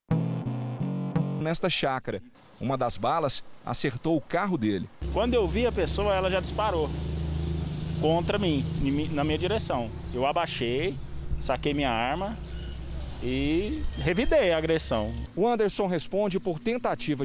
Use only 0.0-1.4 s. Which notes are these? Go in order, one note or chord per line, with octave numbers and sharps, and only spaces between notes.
B2 E3 A3 C#4
B2 A3 C#4
C#3 F#3 C#4
C#3 E3 F#3 C#4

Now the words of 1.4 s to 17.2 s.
nesta chácara. Uma das balas acertou o carro dele. Quando eu vi a pessoa, ela já disparou contra mim, na minha direção. Eu abaixei, saquei minha arma e revidei a agressão. O Anderson responde por tentativa